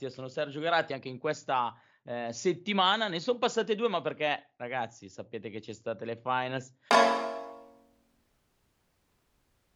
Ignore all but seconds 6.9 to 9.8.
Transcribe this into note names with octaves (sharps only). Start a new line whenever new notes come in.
A#3 C#4 E4